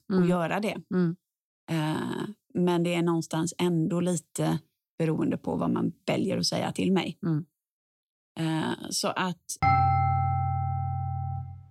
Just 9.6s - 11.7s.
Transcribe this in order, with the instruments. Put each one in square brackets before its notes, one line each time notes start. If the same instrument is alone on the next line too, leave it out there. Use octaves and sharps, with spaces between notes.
[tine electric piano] F#2 C3 G5 E6 C7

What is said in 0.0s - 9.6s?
Mm. att göra det. Mm. Eh, men det är någonstans ändå lite beroende på vad man väljer att säga till mig. Mm. Eh, så att